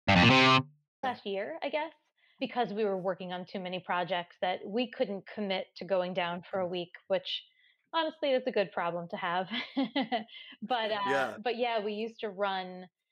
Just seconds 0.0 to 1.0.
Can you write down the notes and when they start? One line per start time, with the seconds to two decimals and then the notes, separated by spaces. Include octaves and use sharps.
0.08 G2
0.16 F2
0.23 A#2
0.30 C3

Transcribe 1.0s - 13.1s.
last year, I guess, because we were working on too many projects that we couldn't commit to going down for a week. Which, honestly, that's a good problem to have. but uh, Yeah. but yeah, we used to run